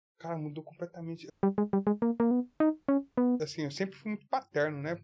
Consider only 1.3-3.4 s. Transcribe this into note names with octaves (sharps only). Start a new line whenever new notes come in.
G3
G#3
G3
G#3
A#3
A#3
B3
D#4
C#4
B3